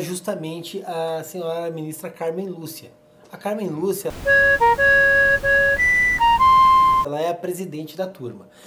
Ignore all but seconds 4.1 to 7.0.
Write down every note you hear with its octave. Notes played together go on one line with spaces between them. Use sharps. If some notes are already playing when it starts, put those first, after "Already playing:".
C#5
A#4
C#5
C#5
B6
A#5
C6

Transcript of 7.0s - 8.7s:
ela é a presidente da turma.